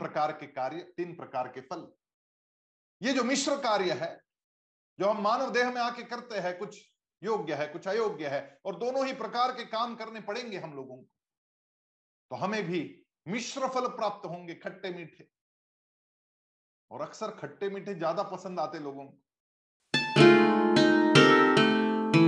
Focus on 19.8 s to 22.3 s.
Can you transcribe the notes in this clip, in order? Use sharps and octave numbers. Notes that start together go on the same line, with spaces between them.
A5
G#3 A3 D#4 F4
D#4
C4 G4 A4 A#4
A3
E3